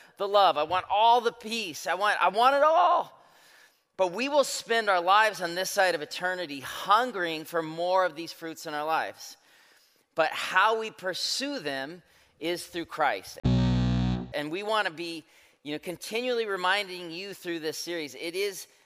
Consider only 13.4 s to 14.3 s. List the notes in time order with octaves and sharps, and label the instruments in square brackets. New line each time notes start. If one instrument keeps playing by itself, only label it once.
[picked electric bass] B1 B2 F#3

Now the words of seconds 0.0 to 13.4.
the love. I want all the peace. I want, I want it all. But we will spend our lives on this side of eternity hungering for more of these fruits in our lives but how we pursue them is through Christ.